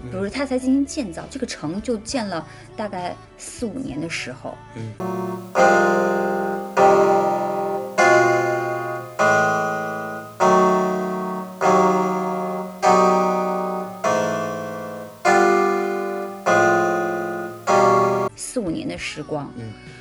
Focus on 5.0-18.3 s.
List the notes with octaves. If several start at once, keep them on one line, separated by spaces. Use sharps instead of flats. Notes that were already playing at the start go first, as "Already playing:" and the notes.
Already playing: A#2 F#3 A3
C2 C3 F3 G#3 C4
F2 C3 D#3 G3
B2 G#3 C4 F4 G#4
A2 E3 G#3
F#2 D#3 F#3 A3
D#2 D#3 F#3 A#3
D3 F#3 B3 D#4 G4
G#2 E3 A3
D3 G3 B3 D4 F4
A2 F3 G#3
E2 B2 G3 A#3 C#4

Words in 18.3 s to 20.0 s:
四五年的时光，嗯